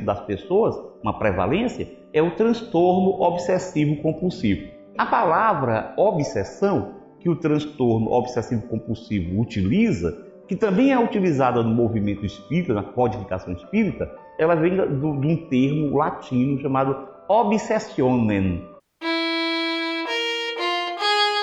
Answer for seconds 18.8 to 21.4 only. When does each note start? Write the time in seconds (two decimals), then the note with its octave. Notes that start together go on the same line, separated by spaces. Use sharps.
19.03 E4
20.07 A#4
20.58 F4
20.99 G#4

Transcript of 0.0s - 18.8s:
das pessoas, uma prevalência, é o transtorno obsessivo compulsivo. A palavra obsessão, que o transtorno obsessivo compulsivo utiliza, que também é utilizada no movimento espírita, na codificação espírita, ela vem de um termo latino chamado obsessionem,